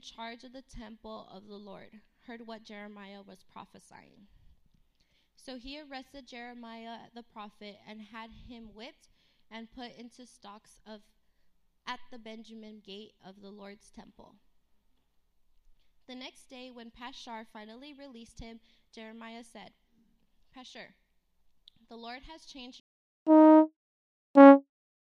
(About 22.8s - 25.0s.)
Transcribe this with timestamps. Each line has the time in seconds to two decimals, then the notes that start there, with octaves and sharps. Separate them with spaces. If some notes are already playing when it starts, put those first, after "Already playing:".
23.28 D#4
24.36 C#4